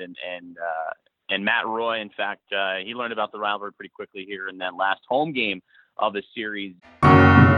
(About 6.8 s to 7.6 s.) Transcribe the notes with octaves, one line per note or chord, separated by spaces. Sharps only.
F#1 F#2 D#3 C#6
C#3